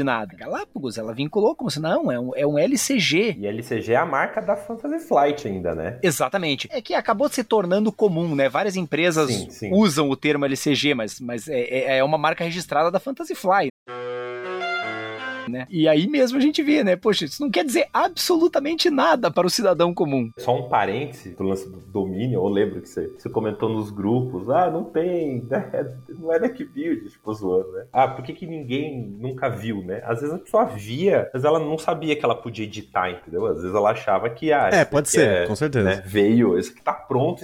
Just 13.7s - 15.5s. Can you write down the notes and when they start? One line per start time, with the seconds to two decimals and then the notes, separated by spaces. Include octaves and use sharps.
13.87 B2
14.43 F#3
14.61 F5
14.82 A2
15.18 C4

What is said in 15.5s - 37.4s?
né? E aí mesmo a gente vê, né? Poxa, isso não quer dizer absolutamente nada para o cidadão comum. Só um parêntese do lance do domínio, eu lembro que você, você comentou nos grupos, ah, não tem, né? não é deck build, tipo, zoando, né? Ah, por que, que ninguém nunca viu, né? Às vezes a pessoa via, mas ela não sabia que ela podia editar, entendeu? Às vezes ela achava que, ah, é, pode ser, é, com certeza. Né, veio, esse aqui tá pronto,